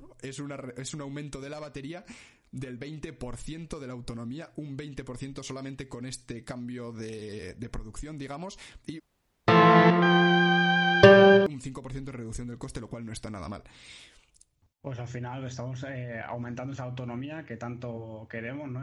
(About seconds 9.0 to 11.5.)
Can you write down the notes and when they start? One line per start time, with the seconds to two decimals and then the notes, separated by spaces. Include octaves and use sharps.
9.48 E3 F3 A3
10.02 G5
11.03 G3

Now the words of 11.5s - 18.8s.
un 5% de reducción del coste, lo cual no está nada mal. Pues al final estamos eh, aumentando esa autonomía que tanto queremos ¿no?